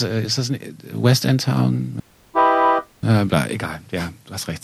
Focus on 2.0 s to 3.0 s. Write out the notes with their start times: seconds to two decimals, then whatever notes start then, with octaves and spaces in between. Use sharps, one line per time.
2.35 E4 G4 B4 D#5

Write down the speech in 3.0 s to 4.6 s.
Äh, bla, egal. Ja, du hast recht.